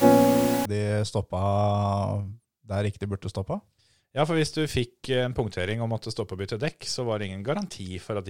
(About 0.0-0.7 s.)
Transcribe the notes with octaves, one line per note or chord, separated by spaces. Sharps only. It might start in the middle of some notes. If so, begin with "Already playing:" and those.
Already playing: A#2 F3 B3 C#4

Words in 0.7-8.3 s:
de stoppa der ikke de burde stoppa. Ja, for hvis du fikk en punktering og måtte stoppe og bytte dekk, så var det ingen garanti for at